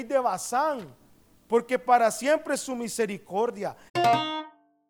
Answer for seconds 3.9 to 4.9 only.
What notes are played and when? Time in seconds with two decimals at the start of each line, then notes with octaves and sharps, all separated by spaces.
3.95 F4
4.04 A#3
4.13 D#4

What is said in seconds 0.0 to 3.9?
de Basán, porque para siempre es su misericordia.